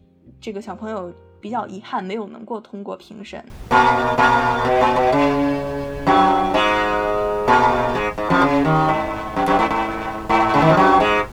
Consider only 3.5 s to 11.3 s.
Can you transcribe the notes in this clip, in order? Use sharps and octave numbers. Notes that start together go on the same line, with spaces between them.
A#2 A#3
A#2 A#3
B2
A#2
B2
C#3
F#2 F#3
G#2 G#3
A#2 A#3
G#2 G#3
G#2
F2 F3
C#3
D#2 D#3
G#2
F#2
F#2
G#2
G#2
G#2
C#3
D#3
F3
F#2 F#3
G#2 G#3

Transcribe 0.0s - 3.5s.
这个小朋友比较遗憾没有能够通过评审。